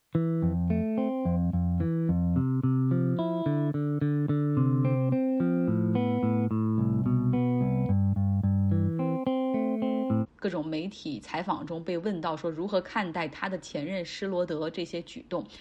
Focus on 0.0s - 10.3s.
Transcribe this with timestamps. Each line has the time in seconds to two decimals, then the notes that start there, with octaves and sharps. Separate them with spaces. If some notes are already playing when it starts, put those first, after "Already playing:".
0.15 E3
0.42 F2
0.70 A3
0.98 C4
1.25 F2
1.53 F2
1.80 E3
2.09 F2
2.36 C3
2.63 C3
2.91 F3
3.19 E4
3.46 D3
3.74 D3
4.01 D3
4.29 D3
4.57 C3
4.85 C4
5.12 C4
5.40 F3
5.68 A2
5.95 B3
6.23 A2
6.51 A2
6.78 C2
7.06 B2
7.33 B3
7.61 C2
7.89 G2
8.16 G2
8.43 G2
8.71 E3
8.99 C4
9.27 C4
9.54 A3
9.82 C4
10.10 A2